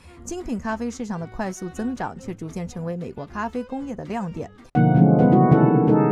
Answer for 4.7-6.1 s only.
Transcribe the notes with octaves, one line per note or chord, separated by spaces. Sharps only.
B2 D3 F3 A#3 D#4 F#5
D3 E3 F3 G#3 A3 C#4
G3 B3 G#4 B4 F#5
C#3 G3 E4 F#4
C3 D#3 C#4 E4 A4 F#5
G#3 D#4 G#4 A4